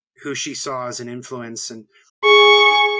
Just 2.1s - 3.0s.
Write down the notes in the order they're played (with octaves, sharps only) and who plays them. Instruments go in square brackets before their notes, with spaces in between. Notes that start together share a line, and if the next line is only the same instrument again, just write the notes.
[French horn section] G#4 [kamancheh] C#6